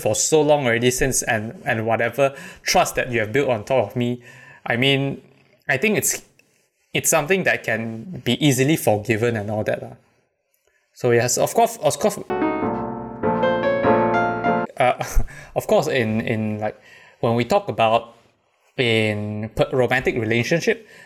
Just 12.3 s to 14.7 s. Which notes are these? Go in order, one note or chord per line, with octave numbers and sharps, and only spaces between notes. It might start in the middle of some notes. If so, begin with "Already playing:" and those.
Already playing: C#2 C#3 A3 F#4
D#4
C2 A#2 A3
A#1 A#2 F3 A3
C5
C#5
A#1 A#2 F3 A3 C#5
F5
A#2 F3 A3 F5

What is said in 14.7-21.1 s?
uh, of course, in in like when we talk about in romantic relationship,